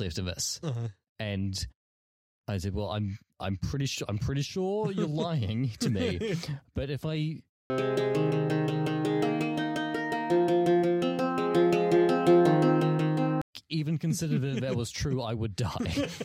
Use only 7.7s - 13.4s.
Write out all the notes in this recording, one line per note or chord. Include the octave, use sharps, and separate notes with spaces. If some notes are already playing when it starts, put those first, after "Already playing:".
Already playing: C3
G#3
G#3
D#3
D#3
D#3
D#3
D#3
G#3
A#3
A#3
D#4
D#4
A#4
A#3
F3
F3
F3
F3
C4
C4
G#3
F3
G#3
F3
C4
F3
D#3
C4
D#3
D#3
C4